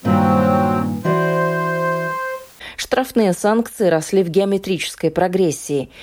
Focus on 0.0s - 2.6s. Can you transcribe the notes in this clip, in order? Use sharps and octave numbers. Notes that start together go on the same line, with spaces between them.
G2 A#2 D#3 F#3 C4
E3 F#4 C5 D5